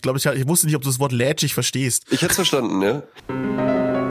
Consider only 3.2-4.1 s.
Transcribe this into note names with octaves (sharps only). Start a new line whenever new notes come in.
C3
G#3
C3 D#5
E5
F#3 D#5
C3
C#5